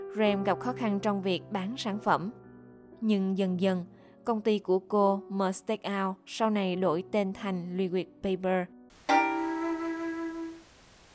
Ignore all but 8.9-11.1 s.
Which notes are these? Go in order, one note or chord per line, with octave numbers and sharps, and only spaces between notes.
D4 E4 G4 A#4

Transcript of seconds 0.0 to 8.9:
Graham gặp khó khăn trong việc bán sản phẩm. Nhưng dần dần, công ty của cô Mustake Out sau này đổi tên thành Liquid Paper